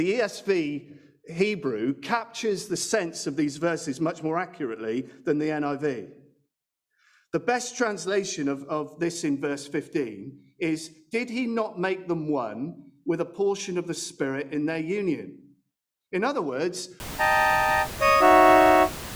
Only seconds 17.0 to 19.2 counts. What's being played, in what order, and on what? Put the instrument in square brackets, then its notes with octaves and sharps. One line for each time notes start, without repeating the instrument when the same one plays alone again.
[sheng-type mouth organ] D#5 G5 A5 A#5
C#5 D#5 D#6
D#4 F#4 C#5 E5